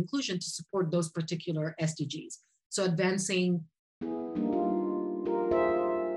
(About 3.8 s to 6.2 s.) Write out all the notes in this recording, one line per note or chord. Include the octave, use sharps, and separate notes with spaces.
B3 E4 G#4
G3 A#3 D4 D#4
F4
F4 G4 A#4
F4 G#4 C5 E5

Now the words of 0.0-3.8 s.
inclusion to support those particular SDGs. So advancing